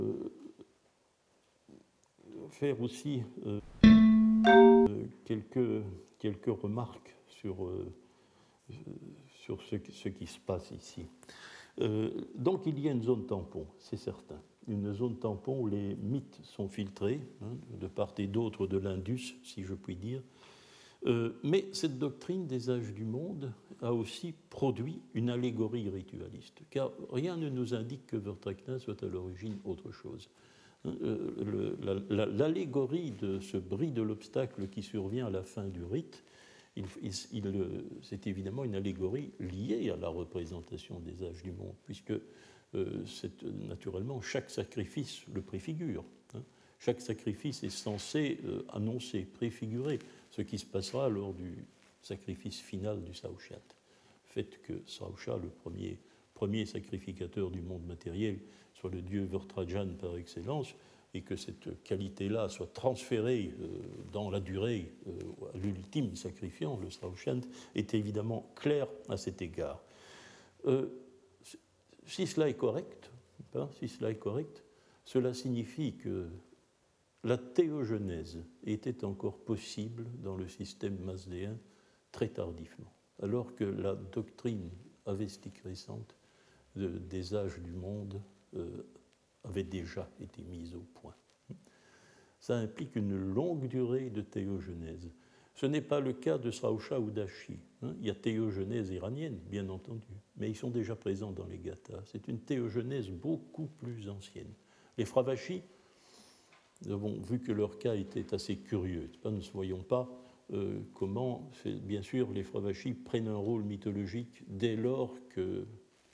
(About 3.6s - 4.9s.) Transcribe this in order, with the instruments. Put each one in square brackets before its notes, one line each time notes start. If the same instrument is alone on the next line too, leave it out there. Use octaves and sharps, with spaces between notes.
[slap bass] A3
[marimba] A#3 G4 F5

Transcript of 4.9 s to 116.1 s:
quelques, quelques remarques sur sur ce, qui se passe ici. Euh, donc il y a une zone tampon, c'est certain. Une zone tampon où les mythes sont filtrés, hein, de part et d'autre de l'Indus, si je puis dire. Euh, mais cette doctrine des âges du monde a aussi produit une allégorie ritualiste, car rien ne nous indique que Vertrakna soit à l'origine autre chose. Euh, l'allégorie de ce bris de l'obstacle qui survient à la fin du rite c'est évidemment une allégorie liée à la représentation des âges du monde, puisque euh, naturellement chaque sacrifice le préfigure. Hein. Chaque sacrifice est censé euh, annoncer, préfigurer ce qui se passera lors du sacrifice final du Saushat. Fait que Sausha, le premier, premier sacrificateur du monde matériel, soit le dieu Vertrajan par excellence, et que cette qualité-là soit transférée euh, dans la durée euh, à l'ultime sacrifiant, le Strauchant, est évidemment clair à cet égard. Euh, si cela est correct, hein, si cela est correct, cela signifie que la théogenèse était encore possible dans le système masdéen très tardivement, alors que la doctrine avestique récente des âges du monde avait déjà été mise au point. Ça implique une longue durée de théogenèse. Ce n'est pas le cas de Srausha ou d'Ashi. Hein. Il y a théogenèse iranienne, bien entendu, mais ils sont déjà présents dans les Gathas. C'est une théogenèse beaucoup plus ancienne. Les Fravachis, avons vu que leur cas était assez curieux. Nous ne voyons pas euh, comment, bien sûr, les Fravachis prennent un rôle mythologique dès lors que